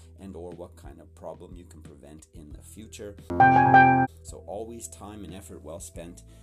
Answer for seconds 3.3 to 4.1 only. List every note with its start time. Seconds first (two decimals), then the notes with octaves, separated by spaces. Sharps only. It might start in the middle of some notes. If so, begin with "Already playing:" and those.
Already playing: F2
3.40 C3 G5
3.56 G#5
3.65 C3
3.74 G5